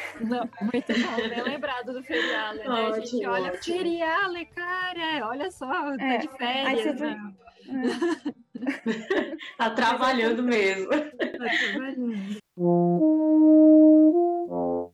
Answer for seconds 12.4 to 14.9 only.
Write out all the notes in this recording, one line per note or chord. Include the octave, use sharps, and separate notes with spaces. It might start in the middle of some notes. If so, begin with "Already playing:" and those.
F3
D#4
F4
F2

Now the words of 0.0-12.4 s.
Não, muito bom, bem lembrado do feriale, né? Ótimo, a gente olha, ótimo. feriale, cara, olha só, tá é, de férias. Né? É. tá trabalhando mesmo. Tá trabalhando,